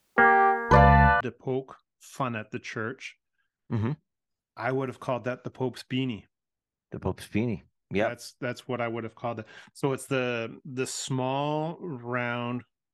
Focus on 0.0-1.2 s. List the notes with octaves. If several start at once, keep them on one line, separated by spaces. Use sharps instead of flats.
A#3 G4
C#2 B4 D5 F5 A5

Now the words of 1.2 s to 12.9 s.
to poke fun at the church, mm-hmm. I would have called that the Pope's beanie. The Pope's beanie. Yeah, That's that's what I would have called it. So it's the the small round